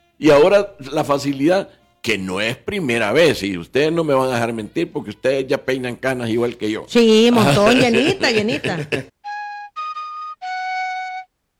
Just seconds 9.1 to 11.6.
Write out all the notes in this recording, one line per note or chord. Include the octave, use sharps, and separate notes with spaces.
G#5
D#6
D#6
F#5